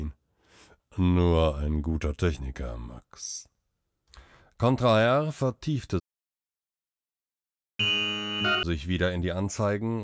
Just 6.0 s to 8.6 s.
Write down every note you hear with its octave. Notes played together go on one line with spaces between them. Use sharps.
G#2 D#7 F7 F#7
F#4 D#5 F5